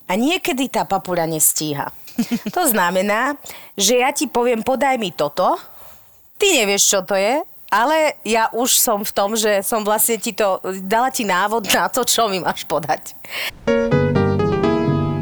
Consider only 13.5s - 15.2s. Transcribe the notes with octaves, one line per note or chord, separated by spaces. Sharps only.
A#3 A#4 C#5
G1 G#4 B4
G2 G4 A#4
E3 G#4
G4
A#3 E4 G#4
G1